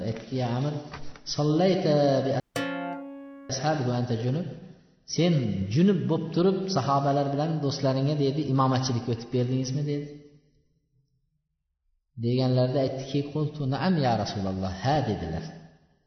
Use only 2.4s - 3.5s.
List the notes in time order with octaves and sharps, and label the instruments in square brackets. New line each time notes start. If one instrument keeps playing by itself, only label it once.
[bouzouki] F3 [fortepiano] C#4